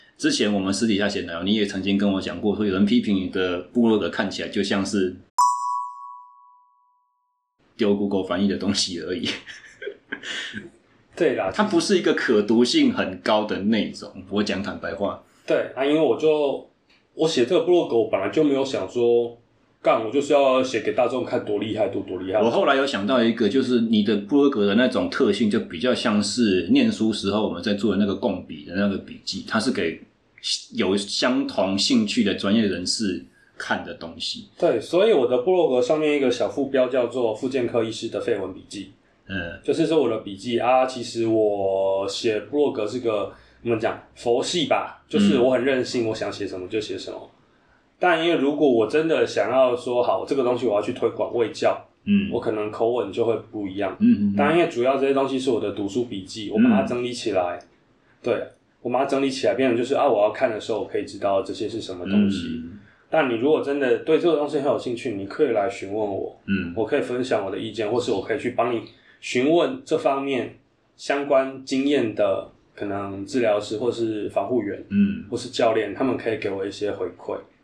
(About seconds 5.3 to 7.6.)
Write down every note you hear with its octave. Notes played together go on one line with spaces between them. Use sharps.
B5 C#6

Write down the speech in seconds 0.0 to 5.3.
之前我们私底下闲聊，你也曾经跟我讲过，说有人批评你的部落格看起来就像是